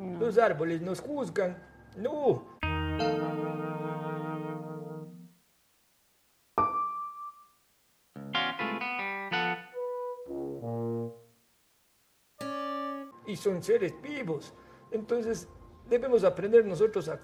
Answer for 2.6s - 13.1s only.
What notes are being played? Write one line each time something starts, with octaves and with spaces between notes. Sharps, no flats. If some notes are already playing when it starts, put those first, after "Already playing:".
E2 D#3 D#4
F3 A3 B3 A4 F5
D6
C#2
E2 C#4 F#4 D5 F5 C6
C2 C3 G#3 A3 F4 B4
B3
G3
F3 B3 A4 F#5
B4
C#2
A#2
C#4 D5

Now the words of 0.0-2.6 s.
Los árboles nos juzgan, no,